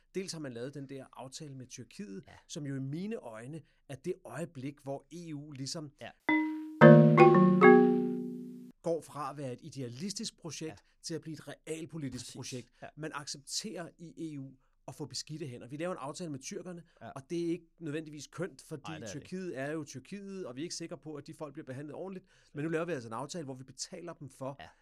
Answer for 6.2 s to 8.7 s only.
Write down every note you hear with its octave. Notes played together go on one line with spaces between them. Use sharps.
D#4
D#3 A3 A#3 F4 C5 D5
F4 F#4 B4 G5
F#3
B3 F#4 G#4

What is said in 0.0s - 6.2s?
Dels har man lavet den der aftale med Tyrkiet, Ja. som jo i mine øjne er det øjeblik, hvor EU ligesom Ja.